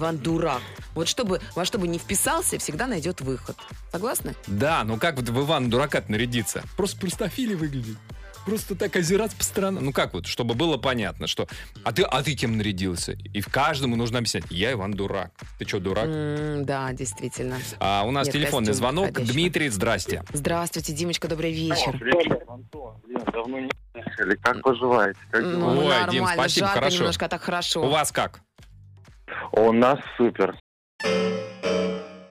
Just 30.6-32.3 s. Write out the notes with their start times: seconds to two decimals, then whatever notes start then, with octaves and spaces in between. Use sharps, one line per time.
31.00 A5
31.04 A2 F#3 A3 C4 G#5
31.63 F#2 D#3 A3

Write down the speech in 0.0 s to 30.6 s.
Иван Дурак. Вот чтобы, во что бы не вписался, всегда найдет выход. Согласны? Да, ну как вот в Иван дурака нарядиться? Просто простофили выглядит. Просто так озираться по сторонам. Ну как вот, чтобы было понятно, что... А ты, а ты кем нарядился? И в каждому нужно объяснять. Я Иван Дурак. Ты что, дурак? М, да, действительно. А, у нас Нет, телефонный звонок. подходящий. Дмитрий, здрасте. Здравствуйте, Димочка, добрый вечер. Привет, давно не слышали. Как поживаете? Как? Ну, Ой, нормально, Дим, спасибо, жарко хорошо. немножко, а так хорошо. У вас как? У нас супер.